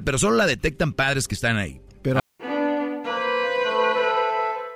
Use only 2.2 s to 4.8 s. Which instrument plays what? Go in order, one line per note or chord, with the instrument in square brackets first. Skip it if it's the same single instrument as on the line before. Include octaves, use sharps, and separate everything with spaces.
[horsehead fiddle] B3 D4
[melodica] A#3 [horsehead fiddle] B4 C5
[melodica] A3
A4 E5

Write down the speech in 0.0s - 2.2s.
pero solo la detectan padres que están ahí. Pero-